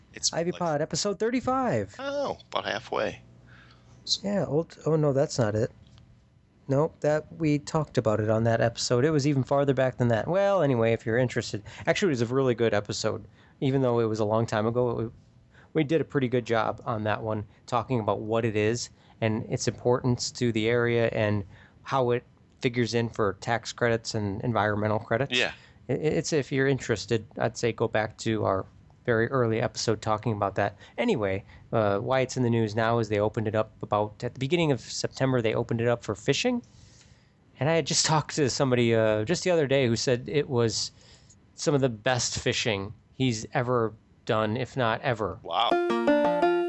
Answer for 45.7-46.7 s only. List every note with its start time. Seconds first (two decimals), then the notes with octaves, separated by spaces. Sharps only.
45.71 F4
45.90 A#3
46.07 D4
46.24 F3
46.42 F4